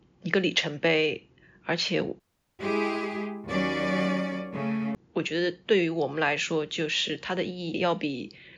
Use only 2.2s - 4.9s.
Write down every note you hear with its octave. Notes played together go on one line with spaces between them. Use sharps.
G#3 E4 G4 G#4
D#2 F#3 C#4 D5
C#3 A3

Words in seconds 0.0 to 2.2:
一个里程碑，而且